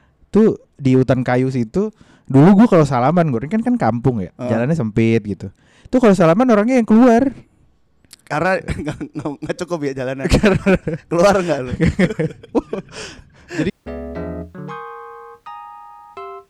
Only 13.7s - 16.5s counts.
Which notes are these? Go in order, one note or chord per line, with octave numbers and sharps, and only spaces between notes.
C#2 B3 G#4 D5 E5
E2 F3 D4 G#4 D#5 E5
D3 F#3
A#4 G#5 C6 C#6 D#6 G6
G#5 A#5 D#6
G4 F5 C6 E6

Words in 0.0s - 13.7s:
tuh di hutan kayu situ dulu gue kalau salaman gue kan kan kampung ya. Eh. Jalannya sempit gitu. Tuh kalau salaman orangnya yang keluar. Karena nggak- cukup ya jalanan. keluar nggak lu? Jadi